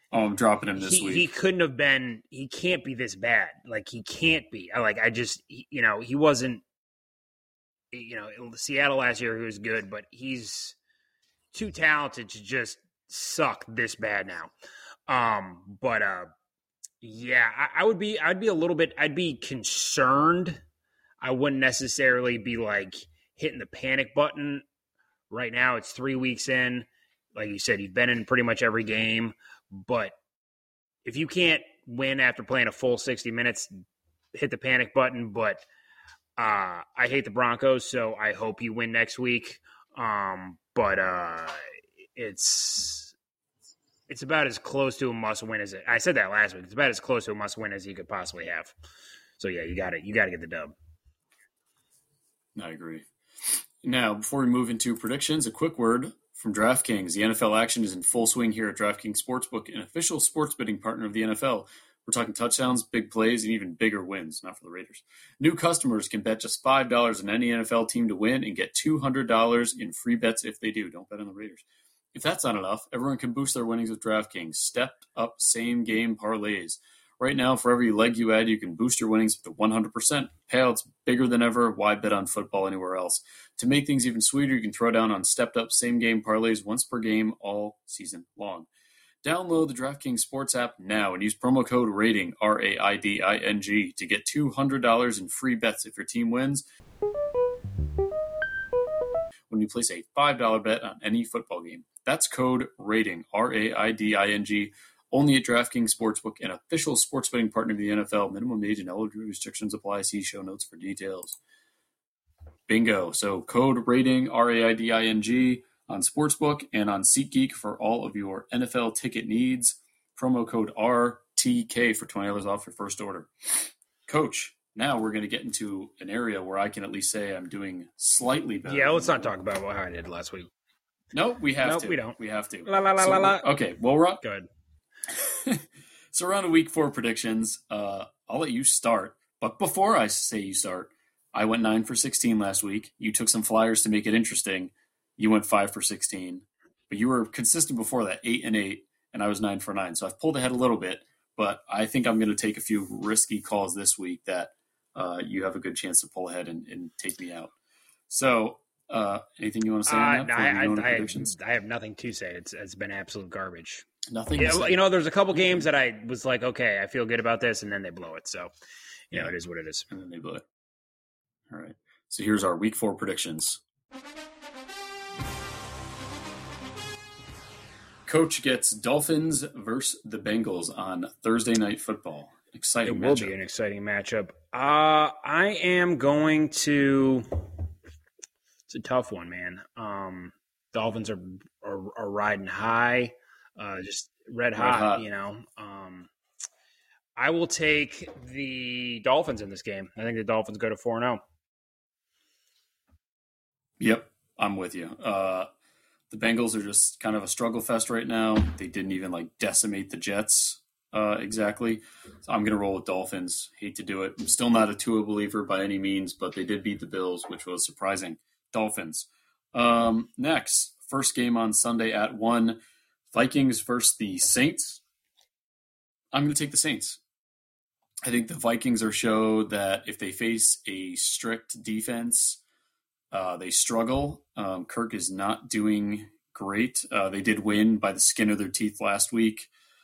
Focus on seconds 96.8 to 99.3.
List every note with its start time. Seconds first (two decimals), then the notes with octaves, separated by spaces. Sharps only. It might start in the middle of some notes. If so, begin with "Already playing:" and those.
97.02 G#4
97.15 D5
97.35 B4
97.64 G2
97.78 D2
97.99 G4
98.11 D#5
98.42 G6
98.73 B4
98.87 D#5
99.01 B4
99.15 E5